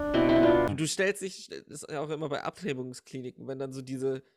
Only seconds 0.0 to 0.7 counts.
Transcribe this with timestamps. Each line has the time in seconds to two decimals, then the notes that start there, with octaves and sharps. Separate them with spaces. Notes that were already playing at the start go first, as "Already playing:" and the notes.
Already playing: D4
0.14 B2 C4 E4
0.29 C4 E4
0.36 B3
0.43 D4 F4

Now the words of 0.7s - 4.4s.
du, du stellst dich, das ist ja auch immer bei Abtreibungskliniken, wenn dann so diese